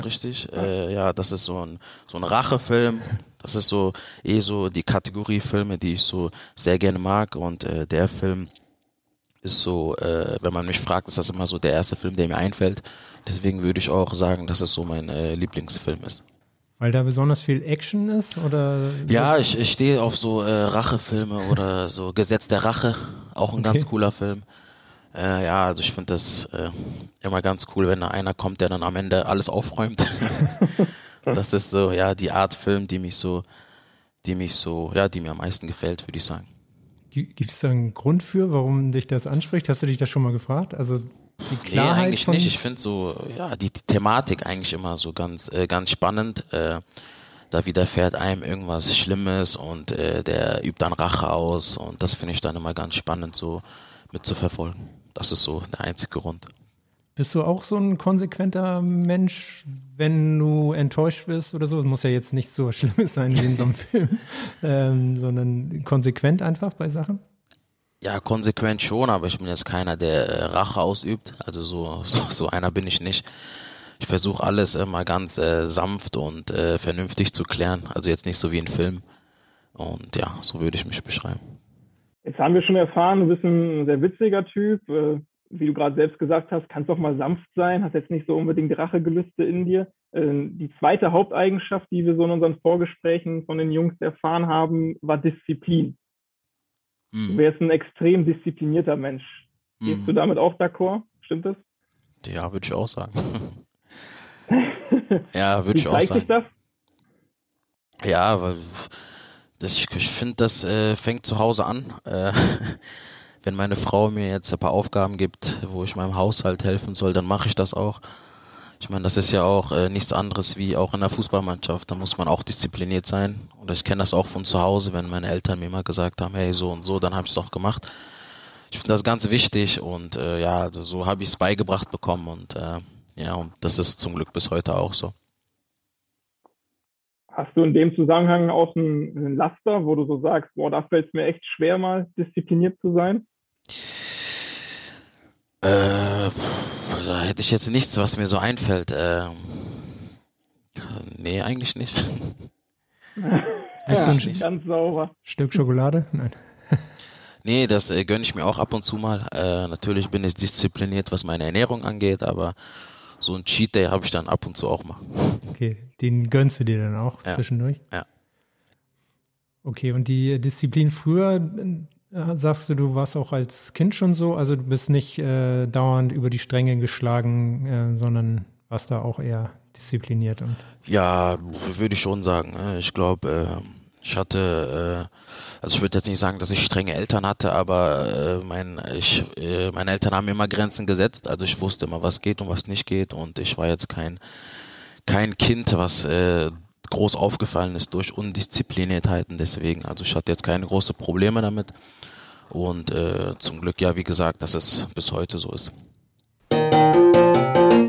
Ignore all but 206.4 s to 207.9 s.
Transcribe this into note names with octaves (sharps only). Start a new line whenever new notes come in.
D#3
D#3
F3
F3
C3
F3
A#3